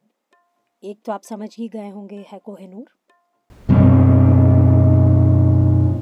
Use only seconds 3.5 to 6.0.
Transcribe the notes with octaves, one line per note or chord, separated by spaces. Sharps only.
F#2 B2 G3 C4